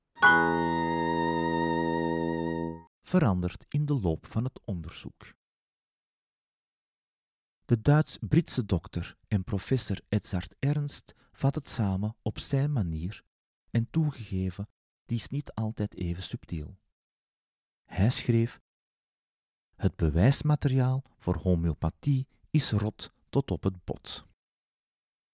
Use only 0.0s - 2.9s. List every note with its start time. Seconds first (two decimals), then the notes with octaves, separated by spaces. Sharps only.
0.22 E2 G#4 A#5 B5 C#6 F#6 G7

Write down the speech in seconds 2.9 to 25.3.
veranderd in de loop van het onderzoek. De Duits-Britse dokter en professor Edzard Ernst vat het samen op zijn manier en toegegeven, die is niet altijd even subtiel. Hij schreef: Het bewijsmateriaal voor homeopathie is rot tot op het bot.